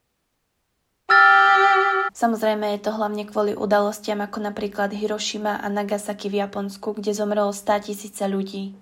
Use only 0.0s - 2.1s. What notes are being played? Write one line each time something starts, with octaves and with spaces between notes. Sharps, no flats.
G4 E6 F6 A6